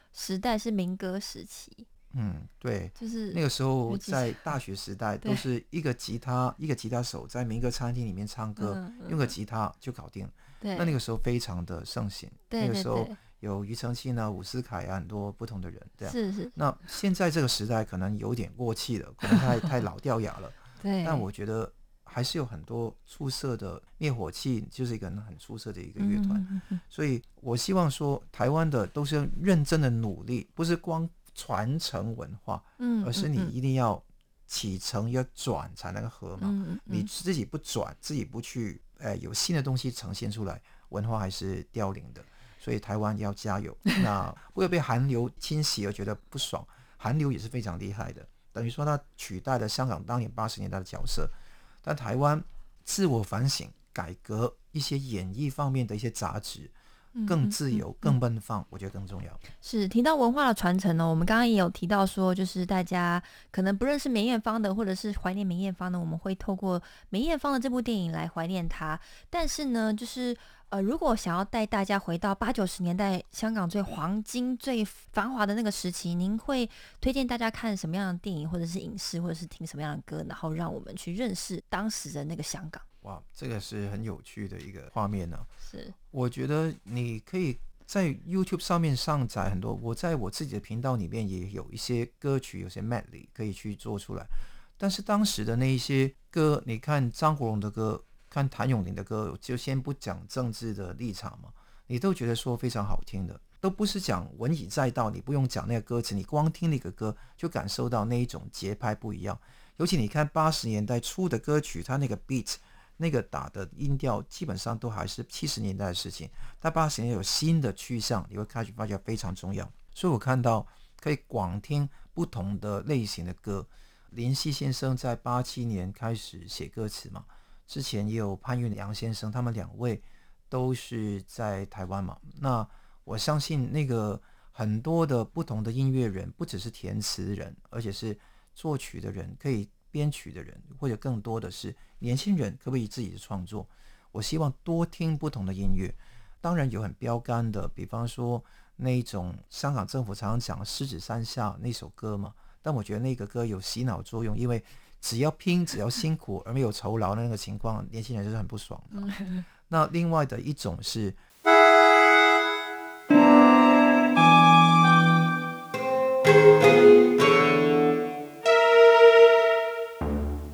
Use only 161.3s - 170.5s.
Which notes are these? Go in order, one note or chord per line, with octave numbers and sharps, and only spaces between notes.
E4 G#4 E5 F#5
B3 C4 D4 E4 A#5
E3 G#5 D6
G5
C4
D#3 G#4 C5
B3 F4 G#4
E2 D3 C#5
A#4 E5
D2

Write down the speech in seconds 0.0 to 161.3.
时代是民歌时期。嗯，对，就是那个时候在大学时代，都是一个吉他，一个吉他手在民歌餐厅里面唱歌，用个吉他就搞定。对，那那个时候非常的盛行。对那个时候。有庾澄庆啊、伍思凯啊，很多不同的人，对啊。是是。那现在这个时代可能有点过气了，可能太 太老掉牙了。对。但我觉得还是有很多出色的灭火器，就是一个很出色的一个乐团。嗯所以我希望说，台湾的都是认真的努力，不是光传承文化，嗯而是你一定要启程要转才能合嘛。嗯嗯你自己不转，自己不去，呃，有新的东西呈现出来，文化还是凋零的。所以台湾要加油。那为了被韩流侵袭而觉得不爽，韩流也是非常厉害的，等于说它取代了香港当年八十年代的角色。但台湾自我反省、改革一些演艺方面的一些杂质，更自由、更奔放，我觉得更重要。是提到文化的传承呢，我们刚刚也有提到说，就是大家可能不认识梅艳芳的，或者是怀念梅艳芳呢，我们会透过梅艳芳的这部电影来怀念她。但是呢，就是呃，如果想要带大家回到八九十年代香港最黄金、最繁华的那个时期，您会推荐大家看什么样的电影，或者是影视，或者是听什么样的歌，然后让我们去认识当时的那个香港？哇，这个是很有趣的一个画面呢、是，我觉得你可以在 YouTube 上面上载很多，我在我自己的频道里面也有一些歌曲，有些 medley 可以去做出来。但是当时的那一些歌，你看张国荣的歌，看谭咏麟的歌，就先不讲政治的立场嘛，你都觉得说非常好听的，都不是讲文以载道，你不用讲那个歌词，你光听那个歌就感受到那一种节拍不一样。尤其你看八十年代初的歌曲，它那个 beat。那个打的音调基本上都还是七十年代的事情，但八十年代有新的趋向，你会开始发觉非常重要。所以我看到可以广听不同的类型的歌。林夕先生在八七年开始写歌词嘛，之前也有潘岳良先生，他们两位都是在台湾嘛。那我相信那个很多的不同的音乐人，不只是填词人，而且是作曲的人，可以。编曲的人，或者更多的是年轻人，可不可以自己的创作？我希望多听不同的音乐。当然有很标杆的，比方说那种香港政府常常讲《狮子山下》那首歌嘛。但我觉得那个歌有洗脑作用，因为只要拼，只要辛苦而没有酬劳的那个情况，年轻人就是很不爽的。那另外的一种是